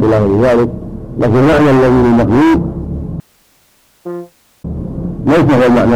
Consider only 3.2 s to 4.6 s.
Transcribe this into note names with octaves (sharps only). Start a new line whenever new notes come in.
F3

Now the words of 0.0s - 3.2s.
إلى غير ذلك. لكن المعنى الذي للمخلوق